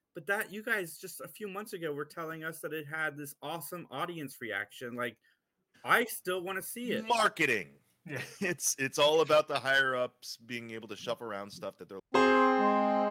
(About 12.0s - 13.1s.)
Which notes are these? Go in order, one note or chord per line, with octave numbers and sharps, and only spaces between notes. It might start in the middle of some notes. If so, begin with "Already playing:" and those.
C4 G#4 C5
G#3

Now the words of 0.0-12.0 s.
but that you guys just a few months ago were telling us that it had this awesome audience reaction. Like, I still want to see it. Marketing. Yeah. It's it's all about the higher ups being able to shuffle around stuff that they're